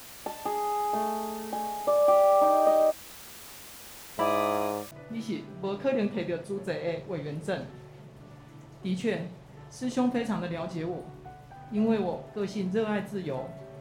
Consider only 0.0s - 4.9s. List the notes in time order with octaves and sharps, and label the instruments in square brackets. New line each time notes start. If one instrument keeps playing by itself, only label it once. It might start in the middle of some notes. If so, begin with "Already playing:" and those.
[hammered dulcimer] A5
G#4
A3
G#5
D5
G4
D#4
D#5
[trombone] G#2 [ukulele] E4 B5 [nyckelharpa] D5 D#6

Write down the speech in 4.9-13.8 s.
你是不可能提到主席的委员证。”的确，师兄非常的了解我，因为我个性热爱自由，